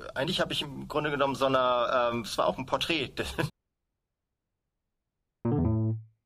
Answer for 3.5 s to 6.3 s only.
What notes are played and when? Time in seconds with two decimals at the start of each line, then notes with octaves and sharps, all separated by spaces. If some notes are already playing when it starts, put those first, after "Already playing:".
5.45 A#2
5.51 D3
5.58 E2
5.65 A2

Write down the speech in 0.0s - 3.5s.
eigentlich habe ich im Grunde genommen so eine, ähm, es war auch ein Porträt,